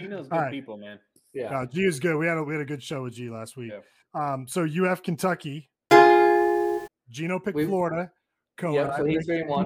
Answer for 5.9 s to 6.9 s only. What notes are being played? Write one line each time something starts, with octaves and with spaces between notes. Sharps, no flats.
F4 G#4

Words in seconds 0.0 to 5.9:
He knows good right. people, man. Yeah. Uh, G is good. We had a we had a good show with G last week. Um, so UF Kentucky,